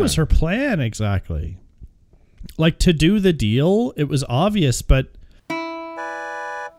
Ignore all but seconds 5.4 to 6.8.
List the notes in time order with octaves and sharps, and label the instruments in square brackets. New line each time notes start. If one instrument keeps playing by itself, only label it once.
[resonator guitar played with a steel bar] E4
[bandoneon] B4 D5 G#5